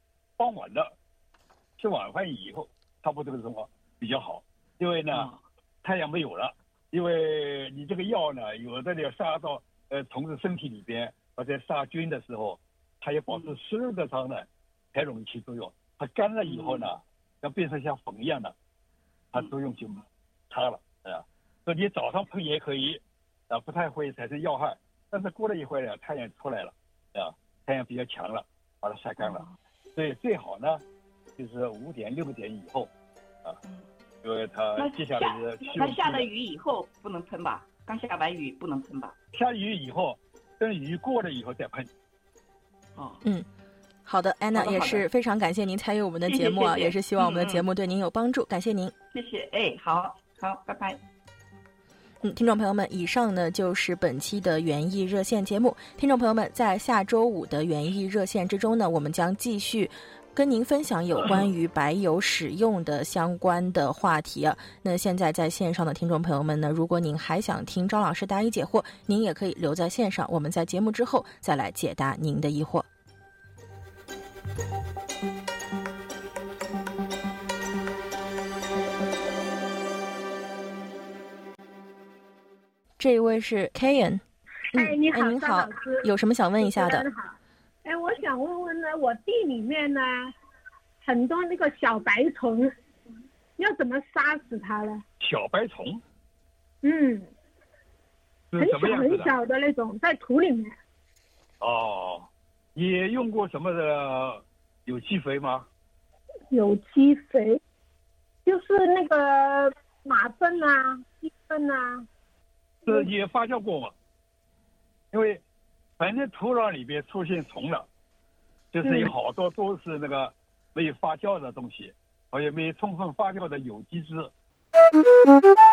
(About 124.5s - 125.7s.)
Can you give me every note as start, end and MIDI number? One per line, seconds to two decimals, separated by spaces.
124.75 124.87 76
124.93 125.03 63
125.04 125.23 71
125.26 125.38 61
125.43 125.52 67
125.57 125.68 81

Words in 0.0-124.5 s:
傍晚的吃晚饭以后，差不多这个时候比较好，因为呢、哦太阳没有了，因为你这个药呢，有的要杀到呃虫子身体里边，或者杀菌的时候，它要保持湿润的上呢，才容易起作用。它干了以后呢，要变成像粉一样的，它作用就差了，啊。所以你早上喷也可以，啊，不太会产生药害。但是过了一会儿呢，太阳出来了，啊，太阳比较强了，把它晒干了。所以最好呢，就是五点六点以后，啊，因为它那接下来的气温低那下了雨以后不能喷吧？刚下完雨不能喷吧？下雨以后，等雨过了以后再喷。哦，好的，安娜也是非常感谢您参与我们的节目啊，谢谢谢谢也是希望我们的嗯嗯节目对您有帮助，感谢您。谢谢，哎，好好，拜拜。嗯，听众朋友们，以上呢就是本期的园艺热线节目。听众朋友们，在下周五的园艺热线之中呢，我们将继续跟您分享有关于白油使用的相关的话题啊。那现在在线上的听众朋友们呢，如果您还想听张老师答疑解惑，您也可以留在线上，我们在节目之后再来解答您的疑惑。这一位是 Kayan，嗯，哎，你好，张您好有什么想问一下的。哎，我想问问呢，我地里面呢很多那个小白虫，要怎么杀死它呢？小白虫嗯，很小？很小的那种，在土里面。哦，你用过什么的有机肥吗？有机肥，就是那个马粪啊、鸡粪啊。是也发酵过吗？因为反正土壤里边出现虫了，就是有好多都是那个没有发酵的东西，还有没有充分发酵的有机质